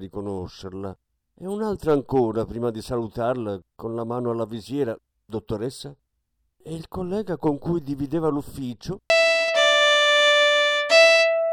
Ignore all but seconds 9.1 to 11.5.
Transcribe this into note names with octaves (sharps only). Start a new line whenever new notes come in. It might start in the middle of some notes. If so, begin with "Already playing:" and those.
Already playing: E5
D5
E5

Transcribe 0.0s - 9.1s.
riconoscerla e un'altra ancora prima di salutarla con la mano alla visiera. Dottoressa? E il collega con cui divideva l'ufficio,